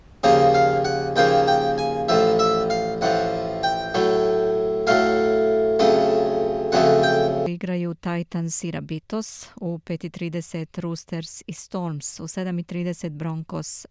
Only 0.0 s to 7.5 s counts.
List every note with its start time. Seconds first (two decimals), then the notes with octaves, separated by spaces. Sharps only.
0.24 D#2 C#3 F3 A#3 D#5
0.54 F5
0.85 F#5
1.16 D#2 C#3 F3 A#3 G5
1.47 G5
1.78 G#5
2.09 A1 A2 F3 E5
2.39 E5
2.70 F5
3.01 A1 A2 F3 F#5
3.63 G5
3.94 A2 F#3 A3
4.87 A2 F#3 A3 F5
5.79 F2 C#3 F#3 A3
6.72 F2 C#3 F#3 A3 F#5
7.03 G5